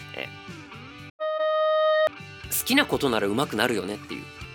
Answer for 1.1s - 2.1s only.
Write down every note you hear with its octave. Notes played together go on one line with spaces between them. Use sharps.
D#5
D#5